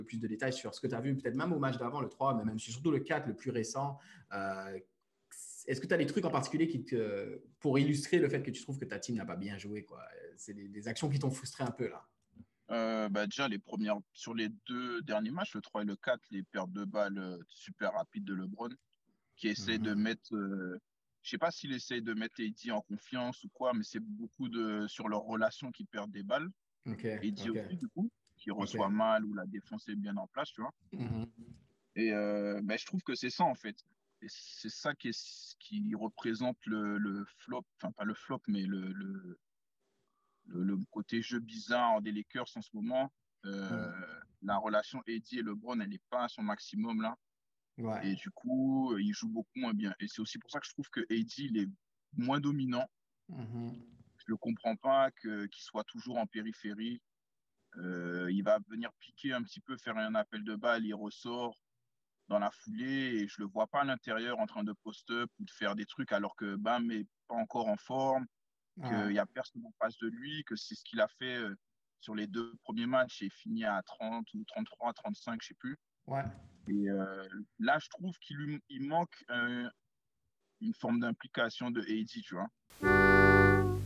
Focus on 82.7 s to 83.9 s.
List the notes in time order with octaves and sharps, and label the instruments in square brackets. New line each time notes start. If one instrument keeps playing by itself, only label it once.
[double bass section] G1 [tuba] G2 [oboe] D4 [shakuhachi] F#4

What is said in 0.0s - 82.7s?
plus de détails sur ce que tu as vu, peut-être même au match d'avant, le 3, mais même surtout le 4, le plus récent. Euh, est-ce que tu as des trucs en particulier qui te, pour illustrer le fait que tu trouves que ta team n'a pas bien joué quoi? C'est des, actions qui t'ont frustré un peu là euh, bah déjà, les premières, sur les deux derniers matchs, le 3 et le 4, les pertes de balles euh, super rapides de LeBron, qui essaie de mhm. mettre, euh, je sais pas s'il essaie de mettre Eddie en confiance ou quoi, mais c'est beaucoup de sur leur relation qui perdent des balles. Eddie aussi, du coup, qui reçoit mal ou la défense est bien en place, tu vois. Mhm. Et bah, je trouve que c'est ça en fait c'est ça qui, est, qui représente le, flop, enfin pas le flop, mais le, le, le, côté jeu bizarre des Lakers en ce moment. Euh, la relation Eddie et LeBron, elle n'est pas à son maximum là. Et du coup, il joue beaucoup moins bien. Et c'est aussi pour ça que je trouve que Eddie, il est moins dominant. Mm-hmm. Je ne comprends pas qu'il soit toujours en périphérie. Euh, il va venir piquer un petit peu, faire un appel de balle, il ressort dans la foulée et je le vois pas à l'intérieur en train de post-up ou de faire des trucs alors que Bam n'est pas encore en forme, qu'il n'y a personne en face de lui, que c'est ce qu'il a fait euh, sur les deux premiers matchs et fini à 30 ou 33, 35, je sais plus. Ouais. Et euh, là, je trouve qu'il il manque euh, une forme d'implication de AD, tu vois.